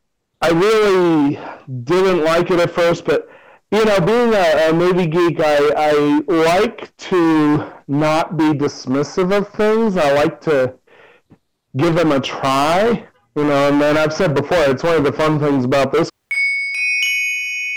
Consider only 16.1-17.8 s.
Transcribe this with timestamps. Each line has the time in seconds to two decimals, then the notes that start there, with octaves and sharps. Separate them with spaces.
16.31 C#7
16.75 D#7
17.03 F#7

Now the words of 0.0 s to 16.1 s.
I really didn't like it at first, but you know, being a, a movie geek, I I like to not be dismissive of things. I like to give them a try. You know, and then I've said before, it's one of the fun things about this